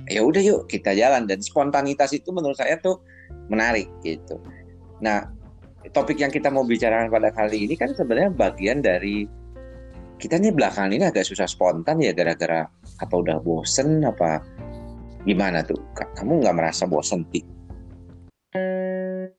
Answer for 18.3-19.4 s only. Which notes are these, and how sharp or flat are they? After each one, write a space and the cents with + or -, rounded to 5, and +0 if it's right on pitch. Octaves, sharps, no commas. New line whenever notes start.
F#3 +15